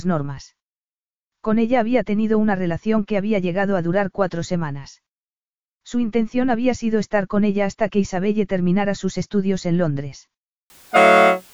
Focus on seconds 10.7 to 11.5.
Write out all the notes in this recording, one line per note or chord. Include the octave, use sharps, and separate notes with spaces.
F#3 A3 E4 D#5 F5 F#5